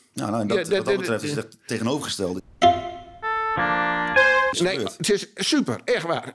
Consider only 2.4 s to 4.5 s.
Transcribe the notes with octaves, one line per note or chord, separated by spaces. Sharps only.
F4 E5
A4
F3 A#3 D4
C5 G#5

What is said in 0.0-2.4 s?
Nou, nou dat, ja, wat dat betreft is het tegenovergestelde.